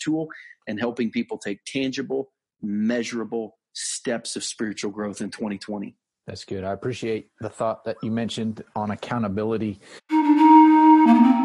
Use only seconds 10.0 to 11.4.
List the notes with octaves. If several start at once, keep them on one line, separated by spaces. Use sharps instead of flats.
D#4
D4
D#4
A#3
B3
C4